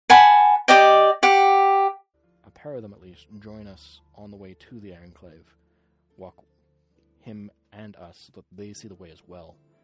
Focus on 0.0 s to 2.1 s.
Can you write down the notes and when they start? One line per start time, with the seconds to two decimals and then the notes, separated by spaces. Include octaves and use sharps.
0.10 F#5 G#5 A5 B5
0.68 G4 D5 D#5 G5
1.23 G4 F#5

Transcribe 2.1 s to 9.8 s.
a pair of them at least join us on the way to the Enclave, walk him and us so that they see the way as well